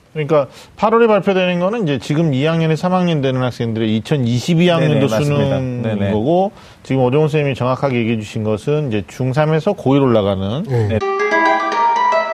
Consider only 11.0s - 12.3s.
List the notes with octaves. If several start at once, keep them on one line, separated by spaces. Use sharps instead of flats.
G4
G#4
E4
G5
D6
A#4
B5
E5